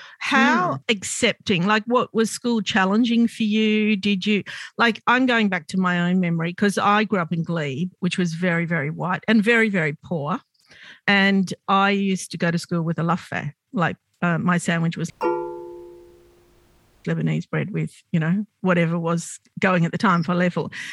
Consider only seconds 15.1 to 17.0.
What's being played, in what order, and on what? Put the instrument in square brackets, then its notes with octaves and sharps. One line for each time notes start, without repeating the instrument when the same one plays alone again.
[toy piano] F4 G#4 B4 A5 B5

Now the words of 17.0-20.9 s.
Lebanese bread with, you know, whatever was going at the time for level.